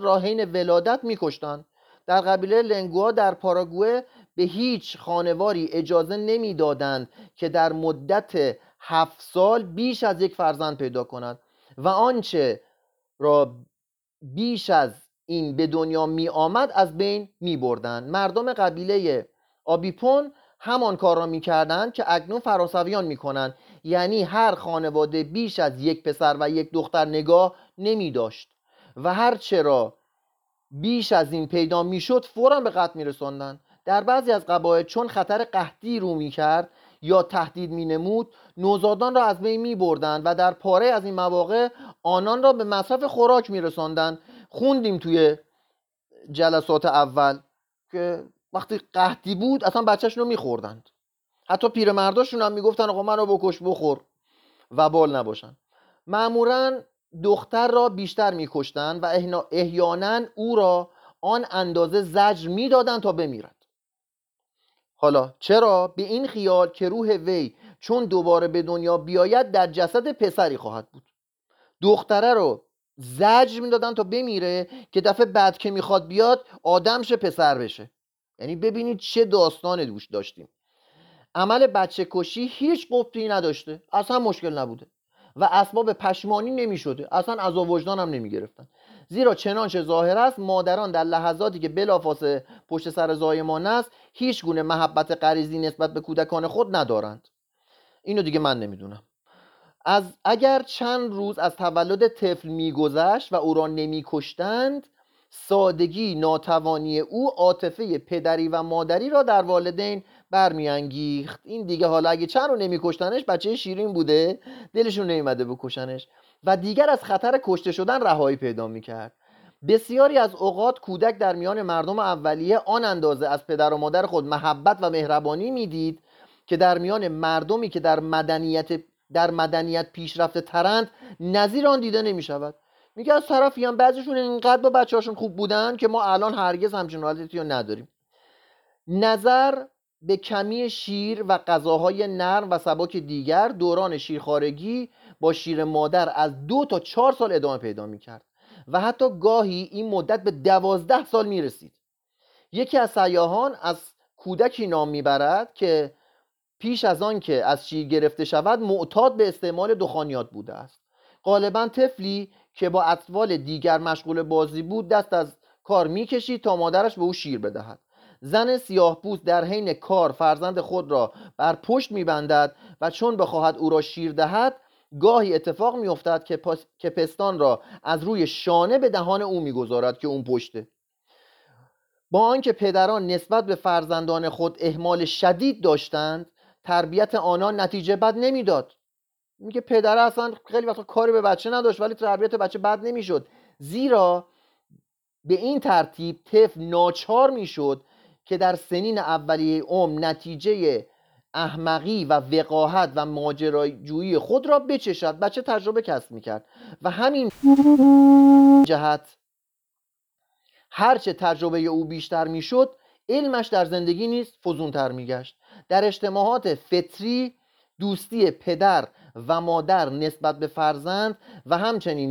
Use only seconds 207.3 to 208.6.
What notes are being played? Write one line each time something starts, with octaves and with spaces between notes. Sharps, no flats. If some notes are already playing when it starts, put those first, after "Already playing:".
C#4
C#4
D4
C4
C#4